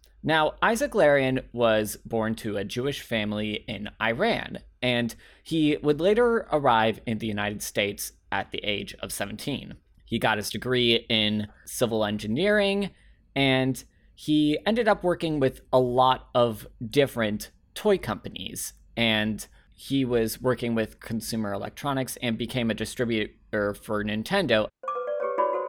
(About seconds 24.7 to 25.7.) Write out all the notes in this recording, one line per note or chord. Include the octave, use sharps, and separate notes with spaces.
C5 D6
B4
D5
G4 G#4 B4 C#5
E4 F#4 G#4 C#5 D5 B5
F#4 A4 C5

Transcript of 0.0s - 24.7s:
Now, Isaac Larian was born to a Jewish family in Iran, and he would later arrive in the United States at the age of 17. He got his degree in civil engineering, and he ended up working with a lot of different toy companies. And he was working with consumer electronics and became a distributor for Nintendo.